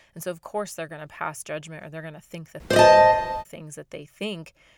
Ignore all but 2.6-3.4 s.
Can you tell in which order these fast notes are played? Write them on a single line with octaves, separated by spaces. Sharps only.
C5 D5 D#5 A5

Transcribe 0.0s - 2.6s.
And so of course they're going to pass judgment or they're going to think the